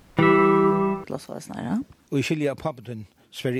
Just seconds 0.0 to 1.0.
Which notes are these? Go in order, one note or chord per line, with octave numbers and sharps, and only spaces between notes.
E3 G3 G4 E5